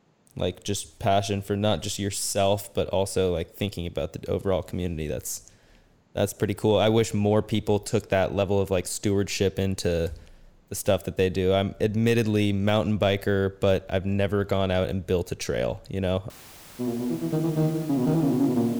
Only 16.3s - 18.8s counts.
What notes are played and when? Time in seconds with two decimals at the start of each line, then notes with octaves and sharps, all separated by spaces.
16.79 B2
16.88 A#2
16.99 B2
17.10 E3
17.21 E3
17.32 D#3
17.43 E3
17.56 D#3
17.89 C#3
17.98 B2
18.07 D#3
18.15 E3
18.22 C#3
18.31 B2
18.39 C#3
18.48 B2
18.56 A#2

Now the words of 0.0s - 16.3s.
like just passion for not just yourself, but also like thinking about the overall community. That's that's pretty cool. I wish more people took that level of like stewardship into the stuff that they do. I'm admittedly mountain biker, but I've never gone out and built a trail, you know,